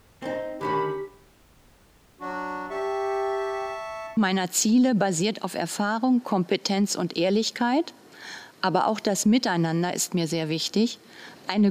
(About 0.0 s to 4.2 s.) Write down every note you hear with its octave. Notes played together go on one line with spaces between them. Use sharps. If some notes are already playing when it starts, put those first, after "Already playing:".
C4 C#4 D#4
D3 D#3 C#4 G4 B5
F#3 D4 F#4
G4 E5 A5 C#6